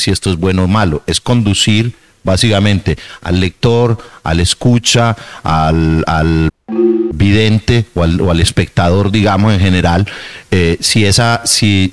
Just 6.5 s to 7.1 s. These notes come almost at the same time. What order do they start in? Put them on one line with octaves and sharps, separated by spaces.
A3 E4 F4